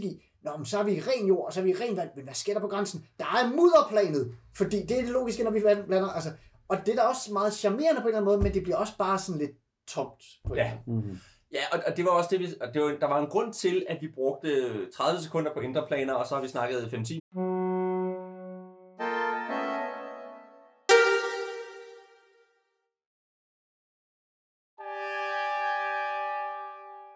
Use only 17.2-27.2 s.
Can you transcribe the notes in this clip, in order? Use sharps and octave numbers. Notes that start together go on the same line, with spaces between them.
F#3
A#3 F4 A4 D#5 G5 A5
A3 B3 C#4 D#5 E5
G4 A#4
G4 D5 G#5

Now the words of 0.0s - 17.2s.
i, Nå, men så er vi ren jord, og så er vi ren vand, men hvad sker der på grænsen? Der er mudderplanet, fordi det er det logiske, når vi blander, altså, og det er da også meget charmerende på en eller anden måde, men det bliver også bare sådan lidt tomt. På Ja. Mm-hmm. Ja, og, og det var også det, vi, og det var, der var en grund til, at vi brugte 30 sekunder på indre planer, og så har vi snakket 5-10